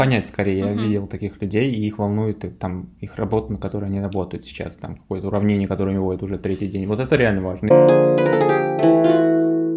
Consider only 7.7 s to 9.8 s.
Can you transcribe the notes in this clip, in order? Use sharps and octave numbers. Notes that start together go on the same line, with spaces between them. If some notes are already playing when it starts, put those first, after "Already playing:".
Already playing: D3 F3 A#3
G#4
B4
A#4
A4
G#4
G4
E3 A3
F4 F#4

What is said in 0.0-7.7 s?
понять скорее. Я Мгм. видел таких людей, и их волнует и, там их работа, на которой они работают сейчас, там какое-то уравнение, которое они вводят уже третий день. Вот это реально важно.